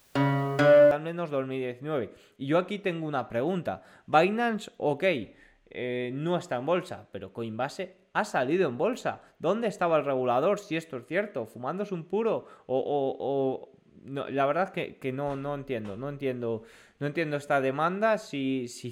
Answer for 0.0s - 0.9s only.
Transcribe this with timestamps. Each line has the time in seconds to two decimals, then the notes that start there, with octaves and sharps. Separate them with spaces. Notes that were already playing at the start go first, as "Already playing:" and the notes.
0.15 C#3
0.59 D3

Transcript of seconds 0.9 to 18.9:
al menos 2019. Y yo aquí tengo una pregunta. Binance, ok, eh, no está en bolsa, pero Coinbase ha salido en bolsa. ¿Dónde estaba el regulador? Si esto es cierto, fumándose un puro o, la verdad que, que, no, no entiendo, no entiendo, no entiendo esta demanda si, si